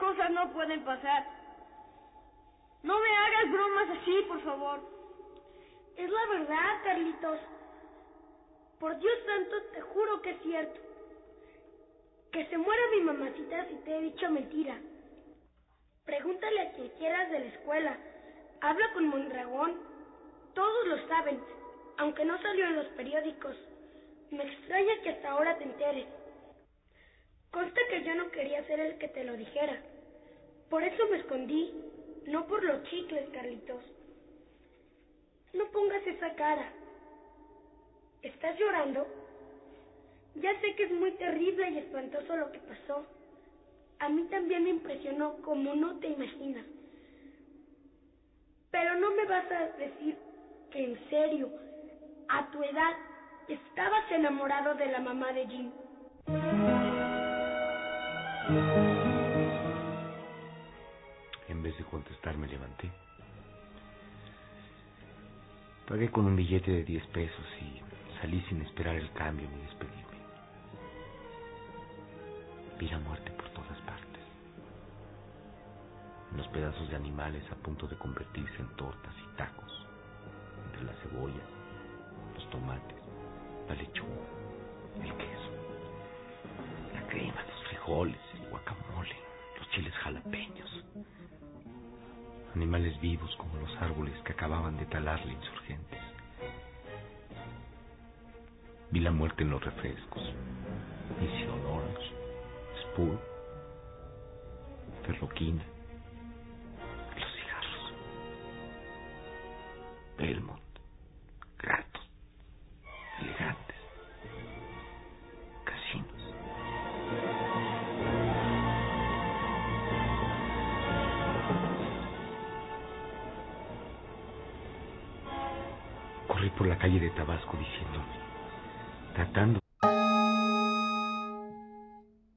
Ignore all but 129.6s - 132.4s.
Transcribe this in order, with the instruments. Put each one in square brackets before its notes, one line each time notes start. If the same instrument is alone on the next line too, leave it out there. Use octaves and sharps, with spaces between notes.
[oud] A3 [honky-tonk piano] G#4 [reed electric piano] D#5 G5 [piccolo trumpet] D#6